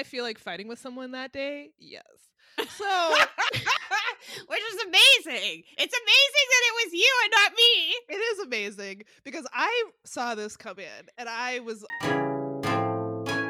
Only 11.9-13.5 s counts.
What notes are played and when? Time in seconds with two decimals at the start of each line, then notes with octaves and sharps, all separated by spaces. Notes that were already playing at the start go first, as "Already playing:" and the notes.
Already playing: A#5
12.00 C#3 E3 G3
12.63 A2 F3 A3 C4
13.26 E3 A3 C#4 E4 G#5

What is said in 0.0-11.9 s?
feel like fighting with someone that day? Yes. So. Which is amazing. It's amazing that it was you and not me. it is amazing because I saw this come in and I was